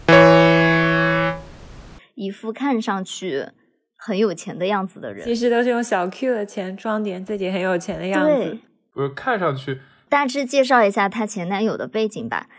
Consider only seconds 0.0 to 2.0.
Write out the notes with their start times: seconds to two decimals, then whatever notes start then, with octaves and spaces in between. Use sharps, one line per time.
0.08 E3 C#5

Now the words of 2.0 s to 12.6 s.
一副看上去很有钱的样子的人其。实都是用小 Q 的钱装点自己很有钱的样子对。，不是看上去大致介绍一下她前男友的背景吧。